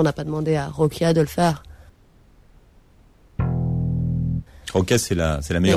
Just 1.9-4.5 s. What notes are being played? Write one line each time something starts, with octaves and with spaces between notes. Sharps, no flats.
E1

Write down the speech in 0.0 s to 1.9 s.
on n'a pas demandé à Rokia de le faire?